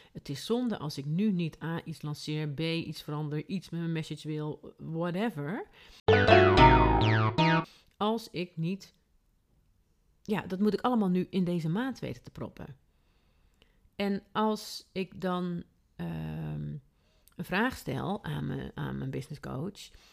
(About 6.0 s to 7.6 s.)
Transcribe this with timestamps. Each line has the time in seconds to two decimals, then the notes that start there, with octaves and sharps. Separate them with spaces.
6.08 G2 B3 A4
6.28 G2 A3 F4 F#4 E5 G#5
6.57 A1 C3 B3 D#4
7.01 A2
7.38 E3 D#4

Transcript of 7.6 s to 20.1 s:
Als ik niet, ja, dat moet ik allemaal nu in deze maand weten te proppen. En als ik dan ehm, een vraag stel aan, me, aan mijn business coach,